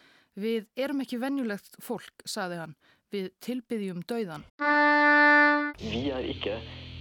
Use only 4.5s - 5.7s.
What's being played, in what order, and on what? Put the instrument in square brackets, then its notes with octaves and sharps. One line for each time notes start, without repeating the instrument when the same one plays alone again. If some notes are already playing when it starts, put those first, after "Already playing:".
[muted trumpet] D4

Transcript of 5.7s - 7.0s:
Vi er ikke